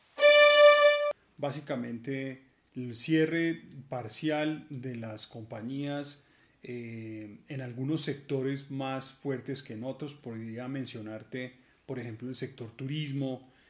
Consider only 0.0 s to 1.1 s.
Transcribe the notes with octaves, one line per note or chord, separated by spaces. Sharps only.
D5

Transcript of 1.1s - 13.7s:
básicamente el cierre parcial de las compañías eh, en algunos sectores más fuertes que en otros. Podría mencionarte, por ejemplo, el sector turismo,